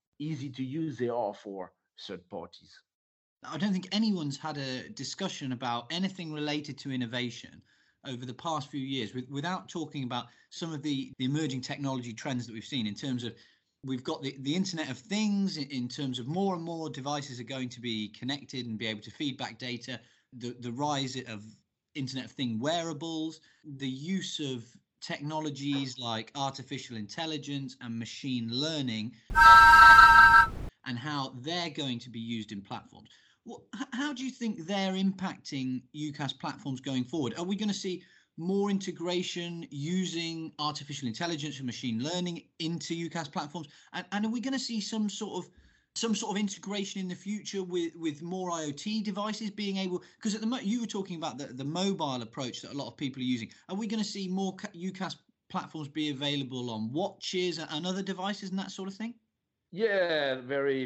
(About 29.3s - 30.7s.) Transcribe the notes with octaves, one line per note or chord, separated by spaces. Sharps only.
A#5 E6 G6